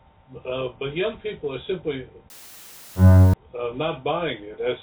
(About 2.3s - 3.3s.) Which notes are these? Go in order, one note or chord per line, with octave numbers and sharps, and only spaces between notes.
F#2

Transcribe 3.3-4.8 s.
uh, not buying it. As